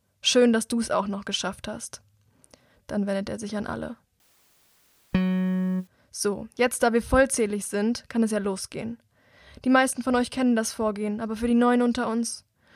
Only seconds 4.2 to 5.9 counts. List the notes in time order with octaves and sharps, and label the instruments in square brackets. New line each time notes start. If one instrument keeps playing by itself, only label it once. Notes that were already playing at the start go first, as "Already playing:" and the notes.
[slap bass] F#3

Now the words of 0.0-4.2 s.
Schön, dass du es auch noch geschafft hast. Dann wendet er sich an alle.